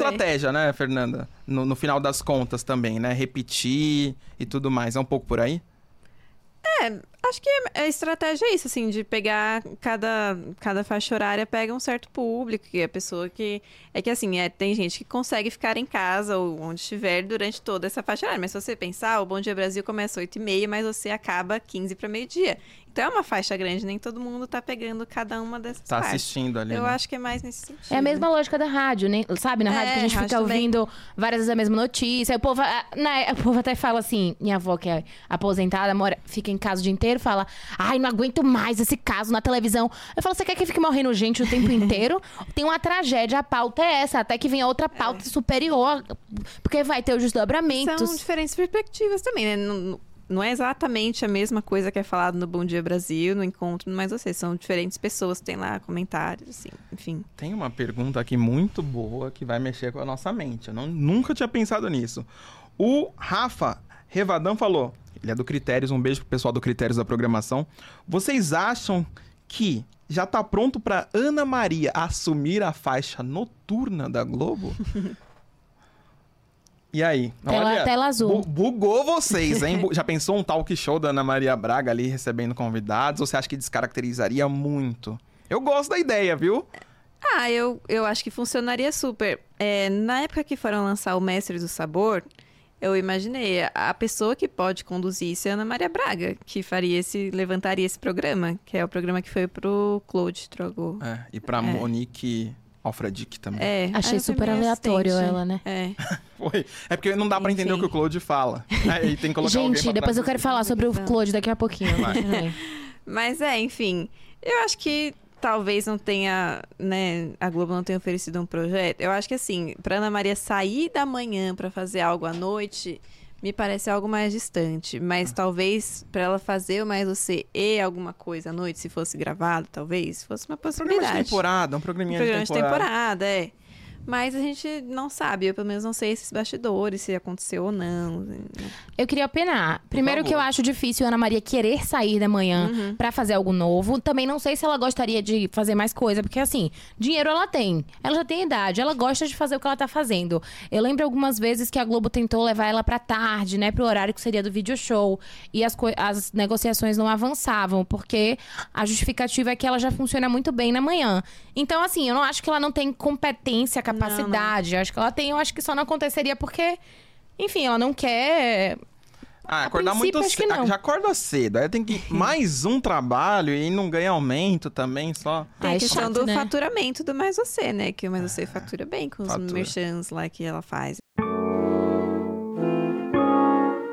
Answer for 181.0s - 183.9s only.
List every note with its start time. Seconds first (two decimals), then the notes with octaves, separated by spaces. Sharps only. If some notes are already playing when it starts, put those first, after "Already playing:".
181.19 F#2 A3 D6
181.56 E4
182.55 E3 C4 F4
183.14 G#2 C#4 D4 F4 A#4 C#6 D#6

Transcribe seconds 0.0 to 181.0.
estratégia, né, Fernanda? No, no final das contas também, né? Repetir e tudo mais. É um pouco por aí? É, acho que a estratégia é isso, assim, de pegar cada, cada faixa horária, pega um certo público, que é a pessoa que. É que assim, é, tem gente que consegue ficar em casa ou onde estiver durante toda essa faixa horária. Mas se você pensar, o Bom Dia Brasil começa às 8h30, mas você acaba 15 para meio-dia. Então é uma faixa grande, nem todo mundo tá pegando cada uma dessas Tá partes. assistindo ali. Eu né? acho que é mais nesse sentido. É a mesma lógica da rádio, né? Sabe, na É, rádio que a gente fica ouvindo várias vezes a mesma notícia. O povo, ah, né, o povo até fala assim, minha avó que é aposentada, mora, fica em casa o dia inteiro, fala, ai, não aguento mais esse caso na televisão. Eu falo, você quer que fique morrendo gente o tempo inteiro? Tem uma tragédia, a pauta é essa, até que venha outra pauta superior, porque vai ter os desdobramentos. São diferentes perspectivas também, né? Não, não é exatamente a mesma coisa que é falado no Bom Dia Brasil, no encontro, mas vocês são diferentes pessoas, tem lá comentários, assim, enfim. Tem uma pergunta aqui muito boa que vai mexer com a nossa mente. Eu não, nunca tinha pensado nisso. O Rafa Revadão falou, ele é do Critérios, um beijo pro pessoal do Critérios da programação. Vocês acham que já tá pronto pra Ana Maria assumir a faixa noturna da Globo? E aí? Tela- tela azul. bu- bugou vocês, hein? Já pensou um talk show da Ana Maria Braga ali recebendo convidados? Ou você acha que descaracterizaria muito? Eu gosto da ideia, viu? Ah, eu, eu acho que funcionaria super. É, na época que foram lançar o Mestre do Sabor, Eu imaginei. A pessoa que pode conduzir isso é a Ana Maria Braga, que faria esse, levantaria esse programa, que é o programa que foi pro Claude Trogo. É, e pra Monique Alfredique também. É, Achei fui super aleatório ela, né? É. Foi. É porque não dá pra entender o que o Claude fala. Aí tem que colocar Gente, depois eu quero falar sobre o Claude daqui a pouquinho. Vai. Mas é, enfim. Eu acho que talvez não tenha, né, a Globo não tenha oferecido um projeto. Eu acho que assim, pra Ana Maria sair da manhã pra fazer algo à noite, me parece algo mais distante. Mas talvez pra ela fazer o mais você e alguma coisa à noite, se fosse gravado, talvez, fosse uma Programa possibilidade. de temporada, um Um programinha programa de temporada. de temporada, é. Mas a gente não sabe, eu pelo menos não sei esses bastidores, se aconteceu ou não. Eu queria opinar. Primeiro que eu acho difícil a Ana Maria querer sair da manhã Uhum. pra fazer algo novo. Também não sei se ela gostaria de fazer mais coisa, porque assim, dinheiro ela tem. Ela já tem idade, ela gosta de fazer o que ela tá fazendo. Eu lembro algumas vezes que a Globo tentou levar ela pra tarde, né, pro horário que seria do vídeo show, e as, as negociações não avançavam, porque a justificativa é que ela já funciona muito bem na manhã. Então, assim, eu não acho que ela não tem competência, capacidade. Eu acho que ela tem, eu acho que só não aconteceria porque enfim, ela não quer Ah, A acordar muito cedo. não. Já acorda cedo. Aí tem que mais um trabalho e não ganha aumento também, só. Tem Ah, a é questão chato, do né? faturamento do Mais Você, né? Que o Mais Você fatura bem com os fatura. merchants lá que ela faz.